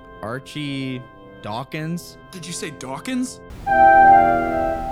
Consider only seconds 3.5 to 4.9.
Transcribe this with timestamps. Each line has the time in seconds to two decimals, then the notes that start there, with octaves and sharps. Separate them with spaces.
3.67 E2 B2 E5 G5
4.03 D5 F5
4.40 E5 G5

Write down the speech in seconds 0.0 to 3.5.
Archie Dawkins. Did you say Dawkins?